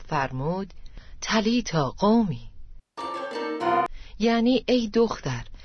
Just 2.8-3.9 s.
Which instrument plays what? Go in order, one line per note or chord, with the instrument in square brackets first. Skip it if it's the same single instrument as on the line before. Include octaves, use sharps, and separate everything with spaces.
[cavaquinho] A4 D5 A5 [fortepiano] A#5 D6
[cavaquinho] A4 C#5 G5
[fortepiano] A#3 [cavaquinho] D#4 A4 D5
[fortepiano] C2 C4 [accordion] B3 F4 [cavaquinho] A4 A#4 F#5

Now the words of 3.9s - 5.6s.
یعنی ای دختر